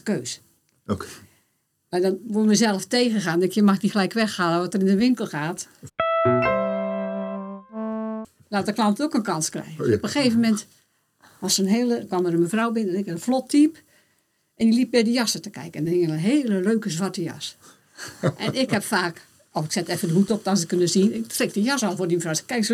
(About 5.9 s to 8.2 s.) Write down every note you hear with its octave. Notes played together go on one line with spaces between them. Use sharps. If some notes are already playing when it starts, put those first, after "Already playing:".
E5
B2
G3 C5 C7 E7
A3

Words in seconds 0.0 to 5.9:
keus. Oké. Maar dan moet je mezelf tegengaan. Dat je mag niet gelijk weghalen wat er in de winkel gaat.